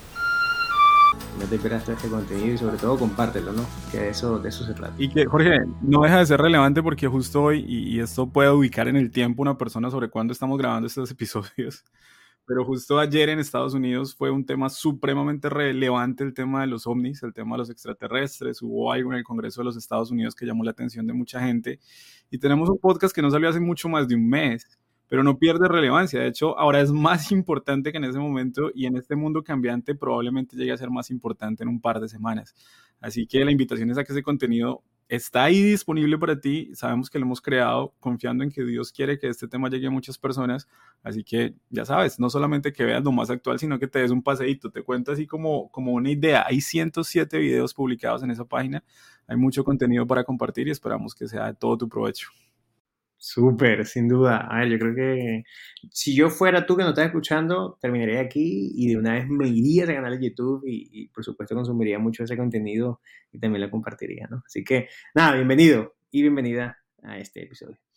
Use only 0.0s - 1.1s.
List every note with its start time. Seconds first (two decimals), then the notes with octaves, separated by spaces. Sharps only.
0.16 F6
0.73 D6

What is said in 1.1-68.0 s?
no te pierdas todo este contenido y sobre todo compártelo, ¿no? Que de eso, de eso se trata. Y que, Jorge, no deja de ser relevante porque justo hoy, y, esto puede ubicar en el tiempo una persona sobre cuándo estamos grabando estos episodios, pero justo ayer en Estados Unidos fue un tema supremamente relevante el tema de los ovnis, el tema de los extraterrestres. Hubo algo en el Congreso de los Estados Unidos que llamó la atención de mucha gente. Y tenemos un podcast que no salió hace mucho más de un mes pero no pierde relevancia. De hecho, ahora es más importante que en ese momento y en este mundo cambiante probablemente llegue a ser más importante en un par de semanas. Así que la invitación es a que ese contenido está ahí disponible para ti. Sabemos que lo hemos creado confiando en que Dios quiere que este tema llegue a muchas personas. Así que ya sabes, no solamente que veas lo más actual, sino que te des un paseíto. Te cuento así como, como una idea. Hay 107 videos publicados en esa página. Hay mucho contenido para compartir y esperamos que sea de todo tu provecho. Súper, sin duda. A ver, yo creo que si yo fuera tú que no estás escuchando, terminaría aquí y de una vez me iría al canal de YouTube y, por supuesto consumiría mucho ese contenido y también lo compartiría, ¿no? Así que nada, bienvenido y bienvenida a este episodio.